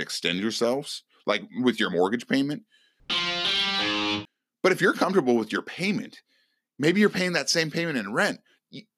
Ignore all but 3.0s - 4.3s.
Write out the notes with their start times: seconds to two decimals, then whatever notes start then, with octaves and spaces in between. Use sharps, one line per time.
3.10 F3
3.45 G3
3.78 G#2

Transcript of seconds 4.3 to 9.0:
But if you're comfortable with your payment, Maybe you're paying that same payment in rent. You,